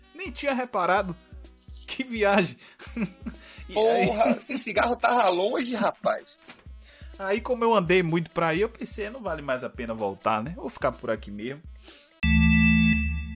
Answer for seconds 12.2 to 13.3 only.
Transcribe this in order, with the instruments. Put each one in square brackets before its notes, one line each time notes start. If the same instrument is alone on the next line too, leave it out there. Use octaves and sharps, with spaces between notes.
[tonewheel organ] D2 E3 A3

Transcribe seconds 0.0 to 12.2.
Nem tinha reparado. Que viagem. E aí, Porra, esse cigarro tava longe, rapaz. Aí, como eu andei muito pra aí, eu pensei, não vale mais a pena voltar, né? Vou ficar por aqui mesmo.